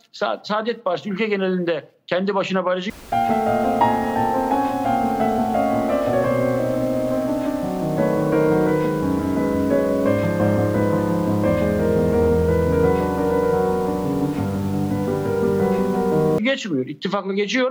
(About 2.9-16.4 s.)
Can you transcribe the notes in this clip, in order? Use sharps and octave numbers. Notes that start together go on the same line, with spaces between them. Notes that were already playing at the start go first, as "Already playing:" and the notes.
A#2 F5 G5
A3 E5 F#5
A#2 D#5 F5
C4 D#5 F5
A#2 G#5 A#5
C4
A#2 G5 A5
C4
C#4 F#5 G#5
C#4
A#2 F5 G5
A3
A3 E5 F#5
A3
C#4 D#5 F5
A#2
C4 D5 E5
B2
C#5
B2 C5 D5
C4
D#4
C4
D#4
C4
D4
D4
F#3
D#3
A3 B4 C#5
D#3
D#3 A#4 C5
F#3
D#3 B4
G#3
F#2
F#2
G#3 B4
F#2
G#3 B4 C#5
F#2
G#2 C5 D5
F3
G#2 C5 D5
G#2
G#2 B4
F3
F3
G#2
E2 C5 D5
G#3
E3 A#4
E2
E2 A#4
E2
E3 B4
C#3
A#4
F#3 B4
D4
D4 A#4
D4 B4
A#4
F#3
B3
D4
C#3
D3
G2
G2
D3
G2 B4
G3
G2 A#4
G3
F#3 B4
B3
B3 A#4
D#3